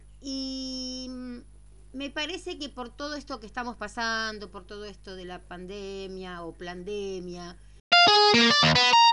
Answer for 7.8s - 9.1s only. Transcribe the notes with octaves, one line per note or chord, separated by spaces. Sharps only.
F5
G#4
A#3
D5
D#2
B3
A#5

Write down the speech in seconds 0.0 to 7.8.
y me parece que por todo esto que estamos pasando, por todo esto de la pandemia o pandemia,